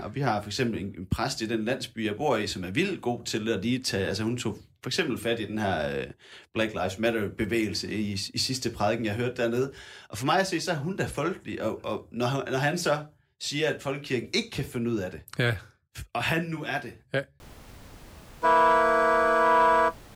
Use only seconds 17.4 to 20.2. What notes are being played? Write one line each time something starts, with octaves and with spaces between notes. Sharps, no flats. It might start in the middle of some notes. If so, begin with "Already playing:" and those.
A#3 E4 B4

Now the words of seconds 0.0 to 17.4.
Og vi har for eksempel en, en præst i den landsby, jeg bor i, som er vildt god til at lige tage... Altså hun tog for eksempel fat i den her øh, Black Lives Matter-bevægelse i, i sidste prædiken, jeg hørte dernede. Og for mig at se, så er hun da folkelig. Og, og når, når han så siger, at folkekirken ikke kan finde ud af det, ja, og han nu er det, ja.